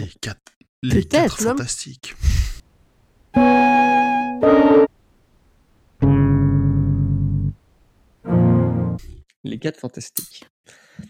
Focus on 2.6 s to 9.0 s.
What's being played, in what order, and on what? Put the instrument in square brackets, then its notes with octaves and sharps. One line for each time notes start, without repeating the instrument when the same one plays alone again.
[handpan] B3 C#5 [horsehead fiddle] G#5
[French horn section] C#4 D4 A4 [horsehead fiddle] A#4 [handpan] D#5
[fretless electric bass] G1 C#3
[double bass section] F2 A#2 D#3 F3 A#3